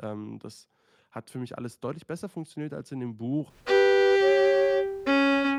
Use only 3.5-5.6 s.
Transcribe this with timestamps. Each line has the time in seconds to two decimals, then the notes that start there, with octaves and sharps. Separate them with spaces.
3.67 G4 B4
4.22 C#5
5.07 C#4 C#5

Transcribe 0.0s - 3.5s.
Ähm, das hat für mich alles deutlich besser funktioniert als in dem Buch.